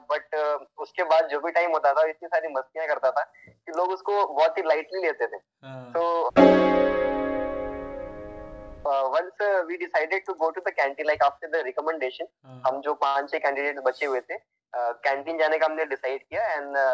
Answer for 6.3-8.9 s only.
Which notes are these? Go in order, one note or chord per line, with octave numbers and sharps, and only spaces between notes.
F#3 C#4 D#4 G#4 C5